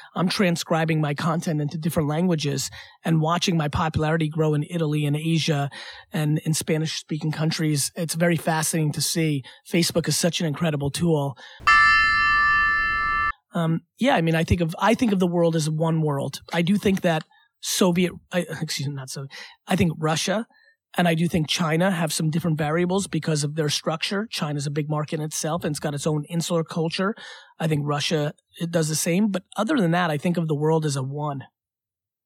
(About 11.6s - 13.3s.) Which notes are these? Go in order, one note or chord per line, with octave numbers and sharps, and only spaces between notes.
D6 E6 A6 C7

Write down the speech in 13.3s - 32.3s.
Um, yeah, I mean, I think of I think of the world as one world. I do think that Soviet, excuse me, not so. I think Russia and I do think China have some different variables because of their structure. China's a big market in itself and it's got its own insular culture. I think Russia it does the same. But other than that, I think of the world as a one.